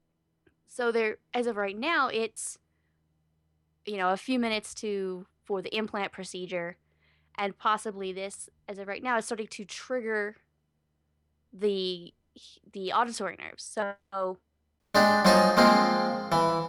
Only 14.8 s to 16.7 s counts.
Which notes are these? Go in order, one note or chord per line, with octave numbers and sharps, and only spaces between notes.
G#3 D4 G4
F3 F#3 D#4 G#4 G#5 A5
F3 G#3 A#3 C4
E3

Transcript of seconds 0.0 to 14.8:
so there as of right now it's you know a few minutes to for the implant procedure and possibly this as of right now is starting to trigger the the auditory nerves. So